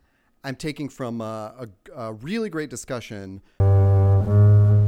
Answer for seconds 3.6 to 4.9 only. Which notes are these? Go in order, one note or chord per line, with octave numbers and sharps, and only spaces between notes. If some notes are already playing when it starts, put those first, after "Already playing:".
Already playing: G2
G#2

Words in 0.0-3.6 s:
I'm taking from uh, a, a really great discussion